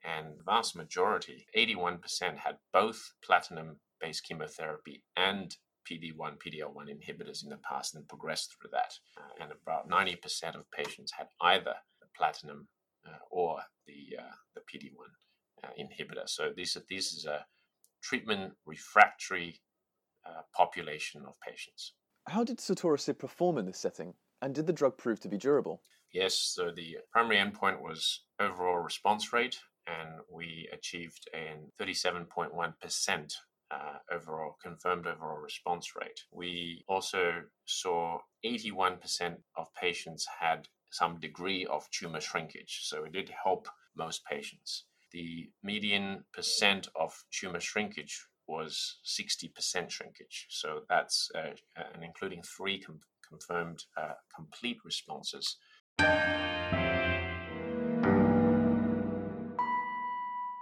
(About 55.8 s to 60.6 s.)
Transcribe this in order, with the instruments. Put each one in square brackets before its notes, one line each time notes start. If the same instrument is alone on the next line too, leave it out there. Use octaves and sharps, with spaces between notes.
[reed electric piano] F2 G#6 [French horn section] A#3 D#4 F4 [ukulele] D4 D#5 [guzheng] G5
[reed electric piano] F2 E5 [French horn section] F#3 G4 C5
[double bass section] E3 G#3 A#3
[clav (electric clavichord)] B1 G2
[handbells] B5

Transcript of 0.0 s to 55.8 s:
And the vast majority, 81%, had both platinum-based chemotherapy and PD1, PD-L1 inhibitors in the past and progressed through that. Uh, and about 90% of patients had either the platinum uh, or the, uh, the PD1 uh, inhibitor. So this, this is a treatment refractory uh, population of patients. How did sotorasib perform in this setting, and did the drug prove to be durable? Yes, so the primary endpoint was overall response rate, and we achieved a 37.1% uh, overall confirmed overall response rate. We also saw 81% of patients had some degree of tumor shrinkage, so it did help most patients the median percent of tumor shrinkage was 60% shrinkage. So that's, uh, and including three com- confirmed uh, complete responses